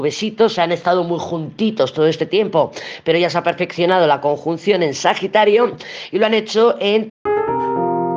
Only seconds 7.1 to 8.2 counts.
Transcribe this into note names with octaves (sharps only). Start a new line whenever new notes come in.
G#4
A4
C3 A#4
F3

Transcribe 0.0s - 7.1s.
besito, se han estado muy juntitos todo este tiempo, pero ya se ha perfeccionado la conjunción en Sagitario y lo han hecho en